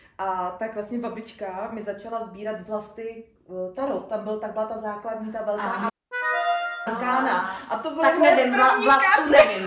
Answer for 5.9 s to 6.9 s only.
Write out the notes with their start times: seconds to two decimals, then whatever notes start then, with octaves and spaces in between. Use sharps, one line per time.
6.12 B4
6.23 D#5
6.33 F5
6.44 F5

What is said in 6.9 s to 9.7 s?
arkána. A to bylo tak nevím, vla, vlastu nevím.